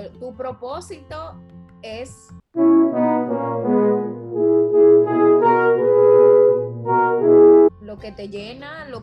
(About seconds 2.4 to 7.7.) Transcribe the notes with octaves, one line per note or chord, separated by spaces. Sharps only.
B2 C#4 E4
B2 B3 D#4
A#2 A#3 C#4
A#2 G#3 B3
A#2
A#2 E4 G#4
A#2 E4 G#4
B2 E4 G#4
B2 F#4 A#4
A#2 G#4 B4
B2
A#2
B2 F#4 A#4
B2 E4 G#4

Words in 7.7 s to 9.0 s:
lo que te llena, lo